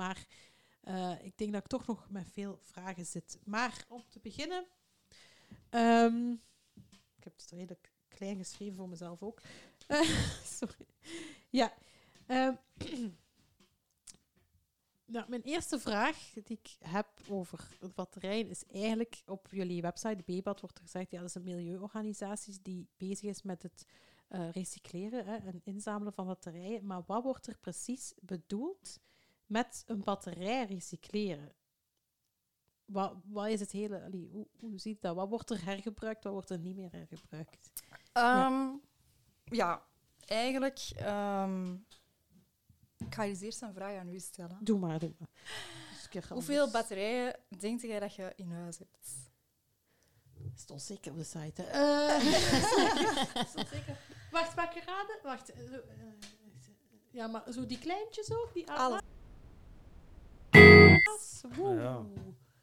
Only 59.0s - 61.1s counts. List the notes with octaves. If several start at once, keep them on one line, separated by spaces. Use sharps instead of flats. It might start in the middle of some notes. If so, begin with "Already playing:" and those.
F#2 D#3 A#3 E4 F#4 G#4 B6 C7